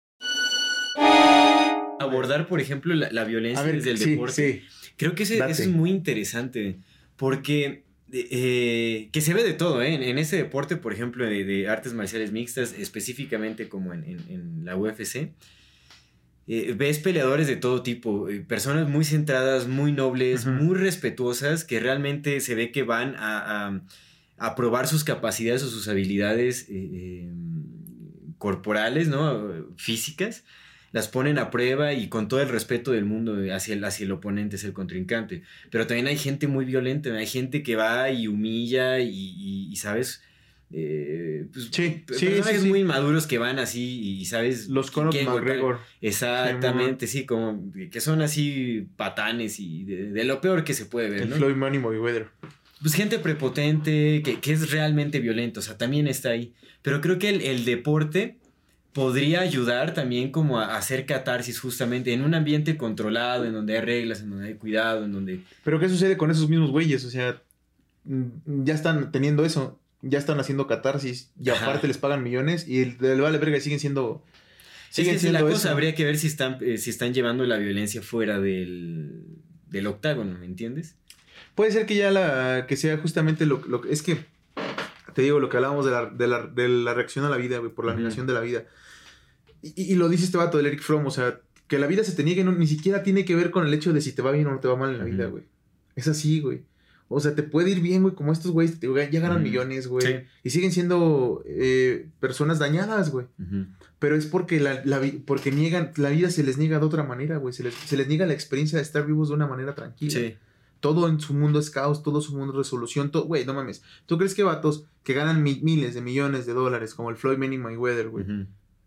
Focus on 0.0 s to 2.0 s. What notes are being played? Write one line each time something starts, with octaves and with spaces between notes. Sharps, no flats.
F#6
D4 D#4 G#4 F5 F#5 D#6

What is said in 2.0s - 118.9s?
abordar, por ejemplo, la, la violencia ver, desde el sí, deporte. sí. Creo que ese- eso es muy interesante. Porque. eh, que se ve de todo, ¿eh? En, en ese deporte, por ejemplo, de, de artes marciales mixtas, específicamente como en, en- en la UFC, eh, ves peleadores de todo tipo, eh, personas muy centradas, muy nobles, muy respetuosas, que realmente se ve que van a, a- a probar sus capacidades o sus habilidades eh, eh, corporales, ¿no? Físicas, las ponen a prueba y con todo el respeto del mundo hacia el, hacia el oponente, hacia el contrincante. Pero también hay gente muy violenta, hay gente que va y humilla y, y- y, ¿sabes? Eh, pues, Sí, pe- sí, personajes sí, muy maduros que van así y, ¿sabes? Los Conor. McGregor. Exactamente, sí, como que son así patanes y de, de lo peor que se puede ver, El ¿no? Floyd Money Mayweather. Pues gente prepotente, que, que es realmente violenta, o sea, también está ahí. Pero creo que el, el deporte podría ayudar también como a, a hacer catarsis justamente en un ambiente controlado, en donde hay reglas, en donde hay cuidado, en donde... Pero ¿qué sucede con esos mismos güeyes? O sea, mm, ya están teniendo eso, ya están haciendo catarsis y Ajá. aparte les pagan millones y el del vale verga siguen siendo... Es Siguen que sí, la siendo cosa eso. habría que ver si están, eh, si están llevando la violencia fuera del, del octágono, ¿me entiendes? Puede ser que ya la... que sea justamente lo, que... Es que... Te digo lo que hablábamos de la, de la, de la reacción a la vida, güey, por la negación de la vida. Y, lo dice este vato del Eric Fromm, o sea, que la vida se te niegue no, ni siquiera tiene que ver con el hecho de si te va bien o no te va mal en la vida, güey. Es así, güey. O sea, te puede ir bien, güey, como estos güeyes ya ganan millones, güey. Sí. Y siguen siendo eh, personas dañadas, güey. Pero es porque la, la porque niegan, la vida se les niega de otra manera, güey. Se les, se les niega la experiencia de estar vivos de una manera tranquila. Sí. Todo en su mundo es caos, todo su mundo es resolución. todo- Güey, no mames. ¿Tú crees que vatos que ganan mi- miles de millones de dólares, como el Floyd Mayweather, güey,